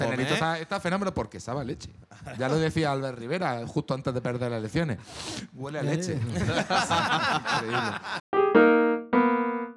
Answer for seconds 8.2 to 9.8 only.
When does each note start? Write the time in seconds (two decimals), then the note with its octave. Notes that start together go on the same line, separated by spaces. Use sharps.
8.33 G4 G#4
8.55 A#3 D#4 A#4
9.13 A#3 B3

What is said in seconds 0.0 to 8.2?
lo tenerito comes, ¿eh? está, está fenómeno porque sabe a leche. Ya lo decía Albert Rivera justo antes de perder las elecciones. Huele a leche. Increíble.